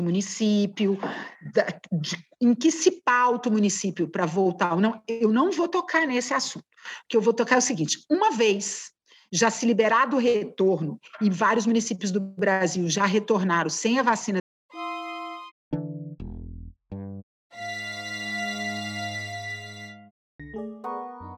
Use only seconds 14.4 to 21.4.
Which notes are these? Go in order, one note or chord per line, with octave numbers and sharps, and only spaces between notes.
E4 F5 C6 D#6 E6
D3 E3 D4
E1
G2
G#2 F5 B6
C2 D3 A#6
A3 G#4 D5
B3 A#4 C#6
F#2 D4 D#4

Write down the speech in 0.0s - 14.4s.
município, da, de, em que se pauta o município para voltar ou não. Eu não vou tocar nesse assunto. O que eu vou tocar é o seguinte: uma vez já se liberado o retorno, e vários municípios do Brasil já retornaram sem a vacina